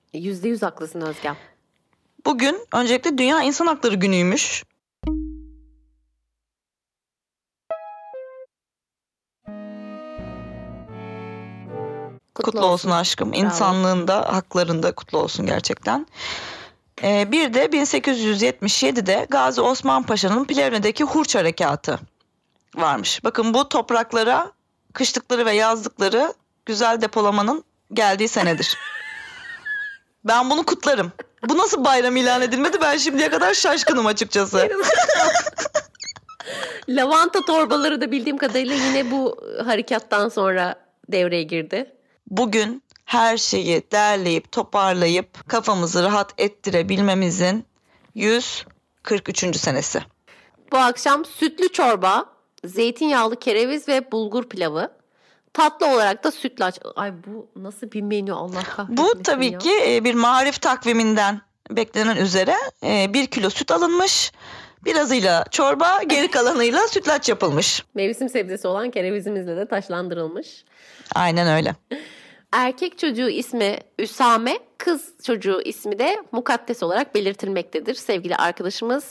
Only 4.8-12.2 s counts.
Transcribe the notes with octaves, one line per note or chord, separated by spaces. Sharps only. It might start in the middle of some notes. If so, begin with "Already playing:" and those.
A1 D#4
E5 G#5
C5
G#3 B3 D#4 D#5
A#1 A2 F#3 E5
A2 F#3 C#4 A4
B2 D#3 G3 D4 A4 B4 G5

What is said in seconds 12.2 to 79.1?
Kutlu Kutlu, olsun. olsun. aşkım. Bravo. İnsanlığında, haklarında kutlu olsun gerçekten. Ee, bir de 1877'de Gazi Osman Paşa'nın Plevne'deki Hurç Harekatı varmış. Bakın bu topraklara kışlıkları ve yazlıkları güzel depolamanın geldiği senedir. ben bunu kutlarım. Bu nasıl bayram ilan edilmedi ben şimdiye kadar şaşkınım açıkçası. Lavanta torbaları da bildiğim kadarıyla yine bu harekattan sonra devreye girdi. bugün her şeyi derleyip toparlayıp kafamızı rahat ettirebilmemizin 143. senesi. Bu akşam sütlü çorba, zeytinyağlı kereviz ve bulgur pilavı. Tatlı olarak da sütlaç. Ay bu nasıl bir menü Allah kahretmesin Bu tabii ya. ki e, bir marif takviminden beklenen üzere e, bir kilo süt alınmış. Birazıyla çorba, geri kalanıyla sütlaç yapılmış. Mevsim sebzesi olan kerevizimizle de taşlandırılmış. Aynen öyle. Erkek çocuğu ismi Üsame, kız çocuğu ismi de Mukaddes olarak belirtilmektedir sevgili arkadaşımız.